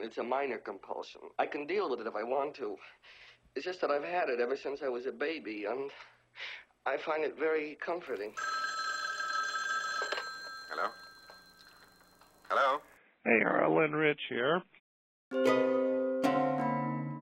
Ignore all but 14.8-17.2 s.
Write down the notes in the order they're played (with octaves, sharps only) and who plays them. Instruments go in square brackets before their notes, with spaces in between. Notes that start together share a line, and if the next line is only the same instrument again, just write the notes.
[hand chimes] C4 G4 C5
[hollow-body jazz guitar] A4 B4 D#5
[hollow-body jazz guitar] D3 C4 C#4 [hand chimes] F5 F#5
[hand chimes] A#3 D#4 B5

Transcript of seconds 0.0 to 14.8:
It's a minor compulsion. I can deal with it if I want to. It's just that I've had it ever since I was a baby, and I find it very comforting. Hello? Hello? Hey, Harland Rich here.